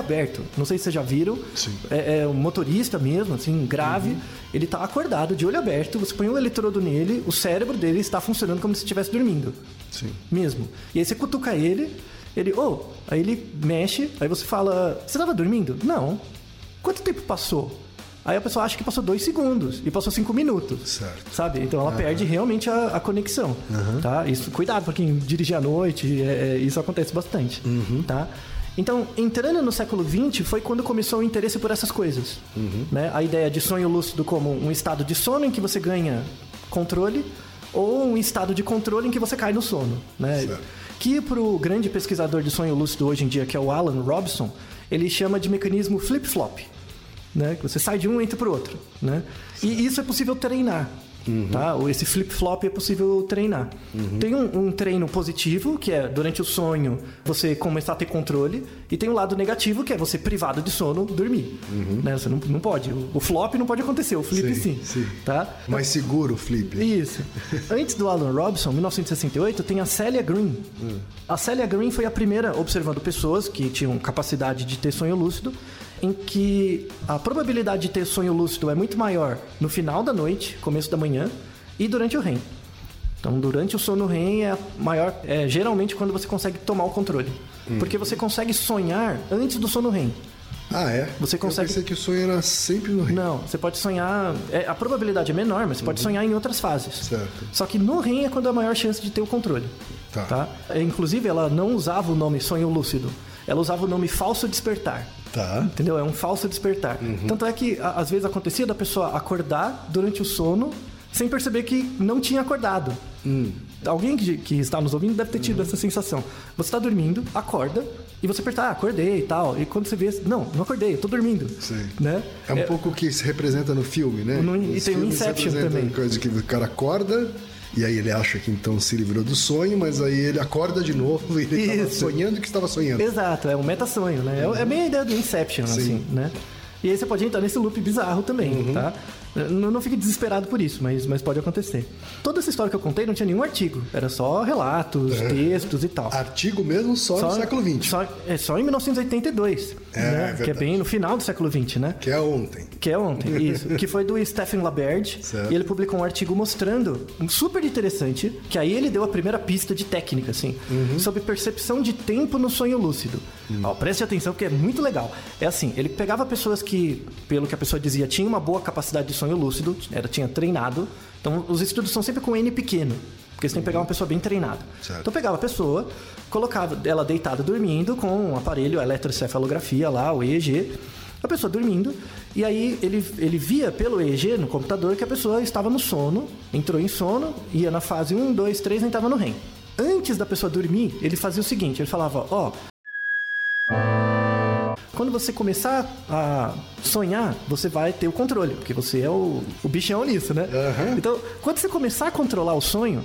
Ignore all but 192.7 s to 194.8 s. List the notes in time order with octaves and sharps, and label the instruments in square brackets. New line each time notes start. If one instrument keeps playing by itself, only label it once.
[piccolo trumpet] G#6
[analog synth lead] A2 [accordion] A3 B3 C4 [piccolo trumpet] D5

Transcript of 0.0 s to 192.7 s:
aberto. Não sei se vocês já viram. Sim. É, é um motorista mesmo, assim, grave. Ele tá acordado de olho aberto, você põe um eletrodo nele, o cérebro dele está funcionando como se estivesse dormindo. Sim. Mesmo. E aí você cutuca ele, ele, ô, aí ele mexe, aí você fala, você tava dormindo? Não. Quanto tempo passou? Aí a pessoa acha que passou dois segundos e passou cinco minutos. Certo. Sabe? Então ela perde realmente a, a conexão. Tá? Isso, cuidado pra quem dirige à noite, é- é, isso acontece bastante. Tá? Então, entrando no século XX foi quando começou o interesse por essas coisas. Né? A ideia de sonho lúcido como um estado de sono em que você ganha controle ou um estado de controle em que você cai no sono. Né? Certo. Que pro grande pesquisador de sonho lúcido hoje em dia, que é o Alan Robson, ele chama de mecanismo flip-flop. Né? Você sai de um e entra pro outro. Né? E isso é possível treinar. Tá? Ou esse flip-flop é possível treinar. Tem um, um treino positivo, que é durante o sonho você começar a ter controle, e tem o lado negativo, que é você privado de sono dormir. Né? Você não, não pode. O, o flop não pode acontecer, o flip sim. Sim, sim. Tá? Mais seguro o flip. Isso. Antes do Alan Robson, 1968, tem a Celia Green. A Celia Green foi a primeira observando pessoas que tinham capacidade de ter sonho lúcido, em que a probabilidade de ter sonho lúcido é muito maior no final da noite, começo da manhã, e durante o REM. Então, durante o sono REM é maior, é geralmente quando você consegue tomar o controle, porque você consegue sonhar antes do sono REM. Ah, é? Você consegue- Eu pensei que o sonho era sempre no REM. Não, você pode sonhar. é, a probabilidade é menor, mas você pode sonhar em outras fases. Certo. Só que no REM é quando a maior chance de ter o controle. Tá. É, Inclusive, ela não usava o nome sonho lúcido. Ela usava o nome falso despertar. Tá. Entendeu? É um falso despertar. Tanto é que, às vezes, acontecia da pessoa acordar durante o sono sem perceber que não tinha acordado. Alguém que, que está nos ouvindo deve ter tido essa sensação. Você está dormindo, acorda, e você aperta, ah, acordei e tal. E quando você vê, não, não acordei, eu tô dormindo. Sim. Né? É um pouco o que se representa no filme, né? No- e tem o Inception também. Coisa que o cara acorda e aí ele acha que então se livrou do sonho, mas aí ele acorda de novo e ele estava sonhando que estava sonhando. Exato, é um meta-sonho, né? É, é bem a ideia do Inception, assim, né? E aí você pode entrar nesse loop bizarro também, tá? Não, não fique desesperado por isso, mas, mas pode acontecer. Toda essa história que eu contei não tinha nenhum artigo. Era só relatos, textos e tal. Artigo mesmo só, no século XX, Só, é só em 1982. É, né? é Que é bem no final do século XX, né? que é ontem. Que é ontem, isso. que foi do Stephen Laberde. Certo. E ele publicou um artigo mostrando, um super interessante, que aí ele deu a primeira pista de técnica, assim, Uhum. sobre percepção de tempo no sonho lúcido. Ó, preste atenção, porque é muito legal. É assim, ele pegava pessoas que, pelo que a pessoa dizia, tinham uma boa capacidade de sonho lúcido, era, tinha treinado. Então, os estudos são sempre com N pequeno. Porque você tem que pegar uma pessoa bem treinada. Certo. Então pegava a pessoa, colocava ela deitada dormindo com um aparelho, a eletrocefalografia lá, o EEG, a pessoa dormindo, e aí ele, ele via pelo EEG no computador que a pessoa estava no sono, entrou em sono, ia na fase 1, 2, 3 e estava no REM. Antes da pessoa dormir, ele fazia o seguinte: ele falava, ó,